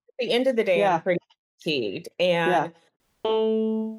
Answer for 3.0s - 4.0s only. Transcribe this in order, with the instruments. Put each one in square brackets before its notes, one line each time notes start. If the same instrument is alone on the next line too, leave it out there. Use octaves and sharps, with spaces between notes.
[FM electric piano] A3